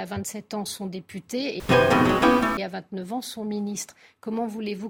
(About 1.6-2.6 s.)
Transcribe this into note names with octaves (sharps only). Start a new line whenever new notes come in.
F#2 C3 D#3 B4 C5 G#5
F2 G#2 B2 D#3
F#3 G#3
A#3 B3 C#4 E4 G5
A3